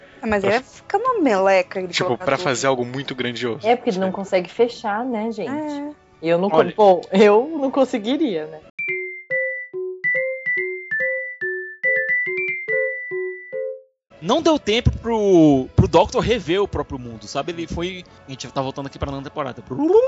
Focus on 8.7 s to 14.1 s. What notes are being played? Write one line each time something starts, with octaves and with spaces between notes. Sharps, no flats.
D7
F#4 C7
C5 B6
F#4
B6
C5 C7
B6
F#4 C7
A6
C5 B6
F#4 A6
A4 C5 B6
A6
B6
F#4 C7
D7
C7
A4 C5 B6
F#4
A4 C5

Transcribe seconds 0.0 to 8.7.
Ah, mas Pra- ele vai ficar uma meleca. Ele Tipo, pra tudo. fazer algo muito grandioso. É porque ele não sabe? consegue fechar, né, gente? É. Eu não, Olha. bom, eu não conseguiria, né?